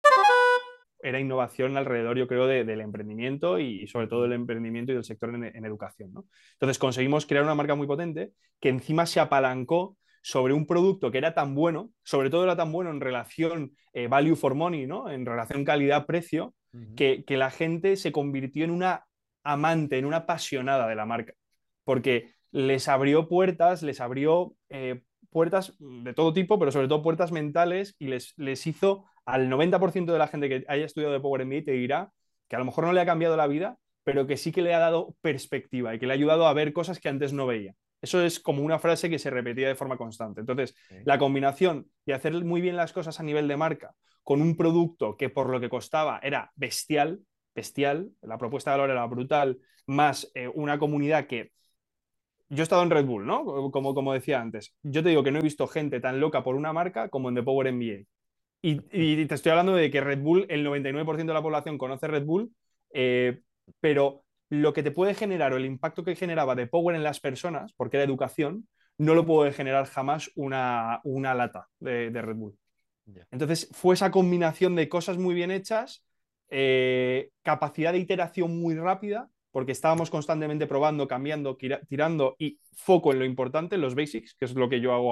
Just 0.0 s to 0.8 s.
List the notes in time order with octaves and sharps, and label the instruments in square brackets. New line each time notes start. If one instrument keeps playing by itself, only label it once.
[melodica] D5
C5
G4
G#5
B4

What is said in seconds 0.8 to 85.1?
era innovación alrededor, yo creo, del emprendimiento y, sobre todo del emprendimiento y del sector en, educación. Entonces conseguimos crear una marca muy potente que encima se apalancó sobre un producto que era tan bueno, sobre todo era tan bueno en relación eh, value for money, ¿no? en relación calidad-precio, que, la gente se convirtió en una amante, en una apasionada de la marca, porque les abrió puertas, les abrió eh, puertas de todo tipo, pero sobre todo puertas mentales y les, les hizo al 90% de la gente que haya estudiado de Power MBA te dirá que a lo mejor no le ha cambiado la vida, pero que sí que le ha dado perspectiva y que le ha ayudado a ver cosas que antes no veía. Eso es como una frase que se repetía de forma constante. Entonces, la combinación de hacer muy bien las cosas a nivel de marca con un producto que por lo que costaba era bestial, bestial, la propuesta de valor era brutal, más eh, una comunidad que... Yo he estado en Red Bull, ¿no? Como, como decía antes. Yo te digo que no he visto gente tan loca por una marca como en The Power MBA. Y, y te estoy hablando de que Red Bull, el 99% de la población conoce Red Bull, eh, pero lo que te puede generar o el impacto que generaba de Power en las personas, porque era educación, no lo puede generar jamás una, lata de, Red Bull. Entonces fue esa combinación de cosas muy bien hechas, eh, capacidad de iteración muy rápida, porque estábamos constantemente probando, cambiando, tirando y foco en lo importante, en los basics, que es lo que yo hago